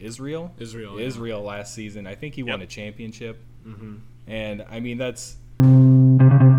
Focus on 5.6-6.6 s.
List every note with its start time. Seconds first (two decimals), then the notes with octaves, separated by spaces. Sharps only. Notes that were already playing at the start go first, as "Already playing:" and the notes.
Already playing: C3
6.20 C3
6.31 C#3
6.40 C3